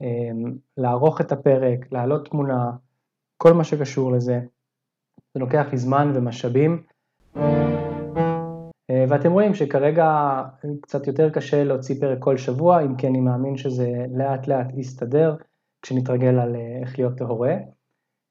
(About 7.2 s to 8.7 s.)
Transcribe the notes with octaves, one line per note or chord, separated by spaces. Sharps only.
F2 D3 E3 A#3 D4
E3